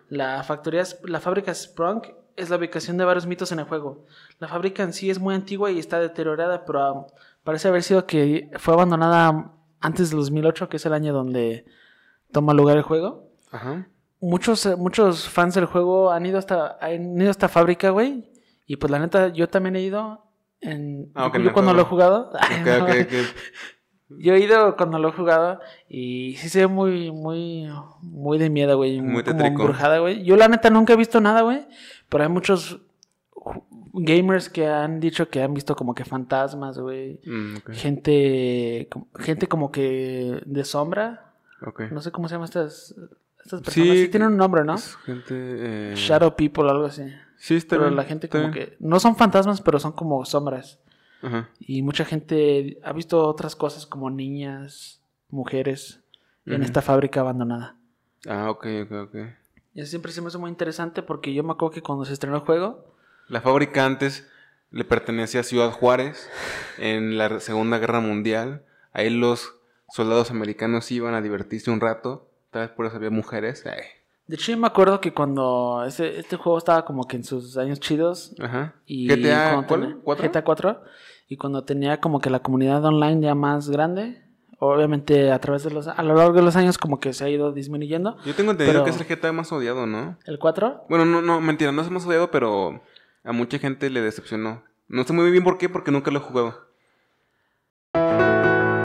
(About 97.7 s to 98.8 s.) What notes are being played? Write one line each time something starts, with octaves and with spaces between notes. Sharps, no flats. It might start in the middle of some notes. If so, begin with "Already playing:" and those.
E3 E4
A2
F#4
A3
E3 F#4
A2